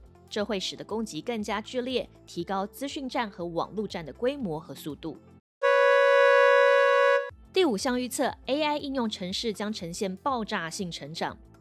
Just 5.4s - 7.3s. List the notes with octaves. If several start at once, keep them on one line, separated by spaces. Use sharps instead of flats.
B4 C#5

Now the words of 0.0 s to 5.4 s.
这会使得攻击更加剧烈，提高资讯战和网络战的规模和速度。